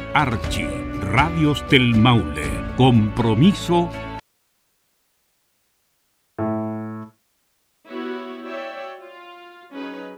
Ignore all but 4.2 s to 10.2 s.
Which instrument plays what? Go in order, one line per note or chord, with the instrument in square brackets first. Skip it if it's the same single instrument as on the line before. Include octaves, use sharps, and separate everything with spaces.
[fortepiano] A2
[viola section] B3 E4 F#4 G4 C#5
F#4 C#5 D5 E5 G5
F4
F#3 C#4 D#4 G#4 B4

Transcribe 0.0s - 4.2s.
Archie, Radios del Maule, compromiso